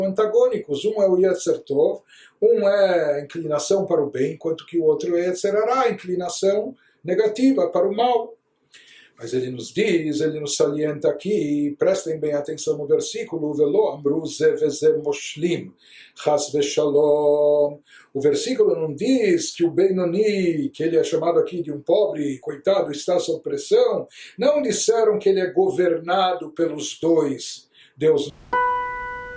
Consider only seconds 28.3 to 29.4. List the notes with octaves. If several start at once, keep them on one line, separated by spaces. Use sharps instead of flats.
B4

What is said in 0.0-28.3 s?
antagônicos. Um é o Yetzer Tov, um é inclinação para o bem, enquanto que o outro é Yetzer inclinação negativa para o mal. Mas ele nos diz, ele nos salienta aqui, prestem bem atenção no versículo, Velo amru moshlim, chas veshalom. O versículo não diz que o Benoni, que ele é chamado aqui de um pobre, coitado, está sob pressão. Não disseram que ele é governado pelos dois. Deus